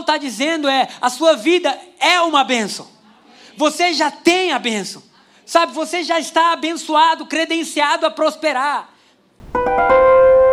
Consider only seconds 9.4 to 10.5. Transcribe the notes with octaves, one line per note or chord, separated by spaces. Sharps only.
B4
G5
F5
C5